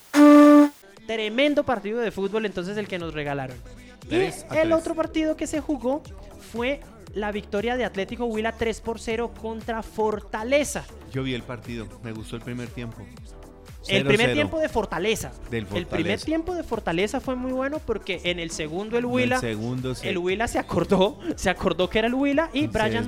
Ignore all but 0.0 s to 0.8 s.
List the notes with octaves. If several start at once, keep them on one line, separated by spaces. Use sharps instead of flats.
D4